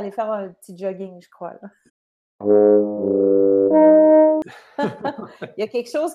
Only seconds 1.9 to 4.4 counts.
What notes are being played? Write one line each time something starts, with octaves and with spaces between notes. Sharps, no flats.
G#2
G2
D#4